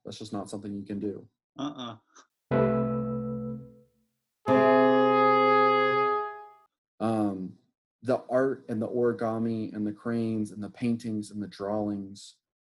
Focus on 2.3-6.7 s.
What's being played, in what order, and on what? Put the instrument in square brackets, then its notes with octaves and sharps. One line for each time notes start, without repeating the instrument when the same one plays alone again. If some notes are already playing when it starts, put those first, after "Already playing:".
[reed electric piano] C2 C3 A3 B4 E6
[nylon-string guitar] C3 [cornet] G#4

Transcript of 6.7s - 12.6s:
Um, the art and the origami and the cranes and the paintings and the drawings,